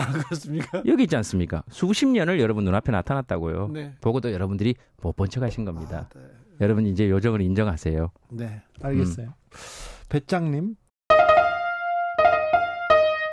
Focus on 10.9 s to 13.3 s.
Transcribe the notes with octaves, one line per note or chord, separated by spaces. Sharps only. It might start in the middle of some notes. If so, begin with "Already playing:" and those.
D#5
F5
D#5
F5
D#5
F5
D#5
F5
D#5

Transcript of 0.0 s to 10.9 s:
아 그렇습니까? 여기 있지 않습니까? 수십 년을 여러분 눈앞에 나타났다고요. 네. 보고도 여러분들이 못 본 척 하신 겁니다. 네. 여러분 이제 요정을 인정하세요. 네, 알겠어요. 배짱님,